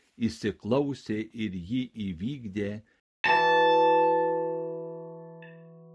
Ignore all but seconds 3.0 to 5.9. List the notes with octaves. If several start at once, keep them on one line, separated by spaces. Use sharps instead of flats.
E3 F#4 A5